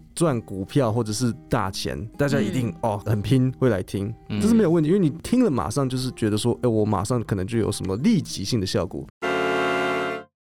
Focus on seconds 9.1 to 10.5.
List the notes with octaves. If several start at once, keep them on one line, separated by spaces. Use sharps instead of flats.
F#2 D3 A3 C5 F5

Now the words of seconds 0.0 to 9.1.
赚股票或者是大钱，大家一定、嗯、哦很拼会来听，嗯、这是没有问题，因为你听了马上就是觉得说，哎、欸，我马上可能就有什么立即性的效果。